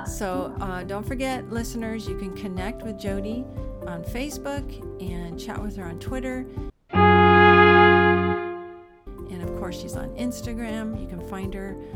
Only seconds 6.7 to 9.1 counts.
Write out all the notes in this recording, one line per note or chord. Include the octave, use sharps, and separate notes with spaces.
F#2 F4 G#4 G#5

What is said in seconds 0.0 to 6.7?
So, uh, don't forget, listeners, you can connect with Jody on Facebook and chat with her on Twitter